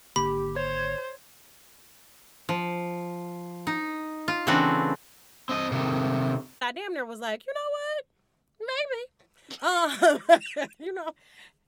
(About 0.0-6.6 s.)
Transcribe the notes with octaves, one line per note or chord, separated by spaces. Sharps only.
G#1 D3 A#3 G4 B5
C5 C#5
F3
D#4
F4
C#3 E3 A3 C4 D4 F#4
C4 D#5
C3 D#3